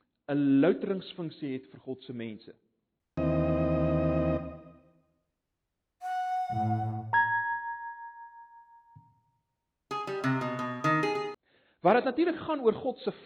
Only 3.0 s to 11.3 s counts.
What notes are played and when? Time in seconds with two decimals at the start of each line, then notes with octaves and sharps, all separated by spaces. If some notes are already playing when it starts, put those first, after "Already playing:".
3.17 D#2 E3 C4 D#5
6.02 F#5
6.52 A2
7.13 A#5 G#6
9.91 G#4
10.07 G3
10.24 C3
10.41 B2
10.59 B2
10.84 D#3
11.03 G#4
11.15 G#4